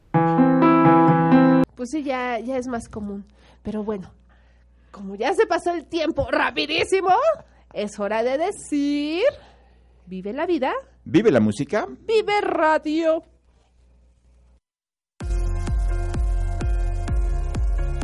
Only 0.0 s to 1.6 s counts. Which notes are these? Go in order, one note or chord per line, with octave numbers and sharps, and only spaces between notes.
E3
C4
E4
E3
E3
C4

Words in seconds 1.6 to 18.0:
Pues sí, ya, ya es más común. Pero bueno, como ya se pasó el tiempo rapidísimo, es hora de decir, vive la vida, vive la música. vive radio.